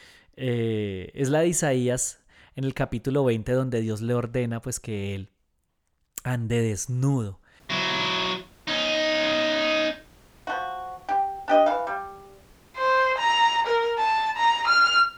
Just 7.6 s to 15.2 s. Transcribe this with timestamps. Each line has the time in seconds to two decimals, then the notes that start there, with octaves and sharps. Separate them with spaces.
7.70 F#3 E4
8.68 C#4 D#4
10.47 F3 F#4
11.09 G4
11.48 D4 G4 D#5
11.66 E3 F5
11.87 G3
12.77 C5
13.18 A#5
13.67 A#4
13.99 A5
14.37 A#5
14.67 F6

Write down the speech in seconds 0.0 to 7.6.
eh, es la de Isaías en el capítulo 20, donde Dios le ordena pues que él ande desnudo.